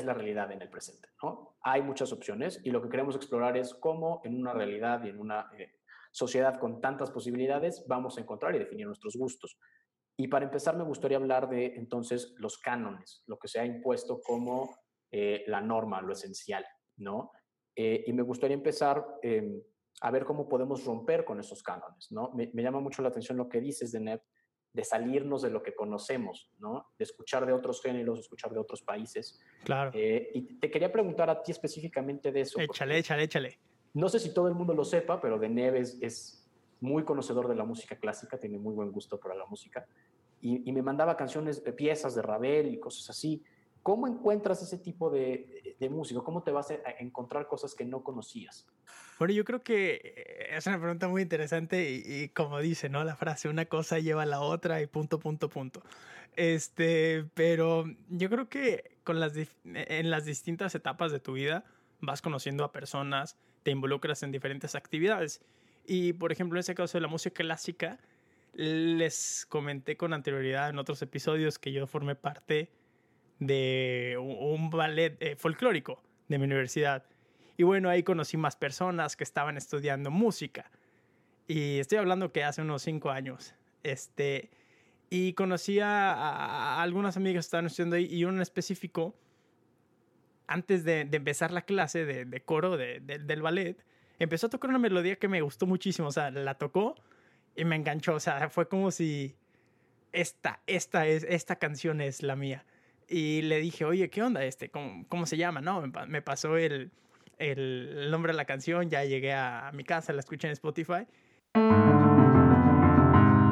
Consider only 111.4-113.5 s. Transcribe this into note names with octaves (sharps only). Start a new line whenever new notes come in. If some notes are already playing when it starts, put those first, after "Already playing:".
A3
G#2
D3
A3
C3
F2
B3
D3
F2
C3
G#2